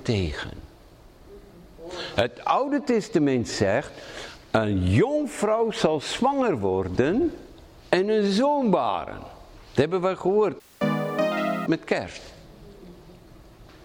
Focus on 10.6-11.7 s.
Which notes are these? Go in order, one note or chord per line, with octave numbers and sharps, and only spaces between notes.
D#3 G#3 B3 D5
F3 G#3 C4 D#4 D#5
F5
E5